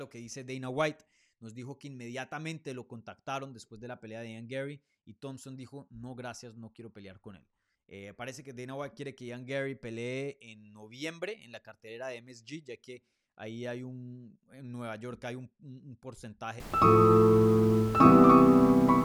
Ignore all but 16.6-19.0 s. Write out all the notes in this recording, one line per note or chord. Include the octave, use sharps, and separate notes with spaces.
E6
A2 F3 A3 C#6 D#6
E6
C3 E3 G3 B3 E4 C#6 D#6
D6
C#6 D#6
B5 C#6